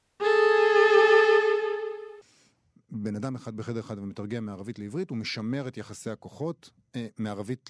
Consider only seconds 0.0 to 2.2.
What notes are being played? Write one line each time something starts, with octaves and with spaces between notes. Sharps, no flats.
G#4 A4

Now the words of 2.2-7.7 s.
בן אדם אחד בחדר אחד ומתרגם מערבית לעברית, הוא משמר את יחסי הכוחות, אה, מערבית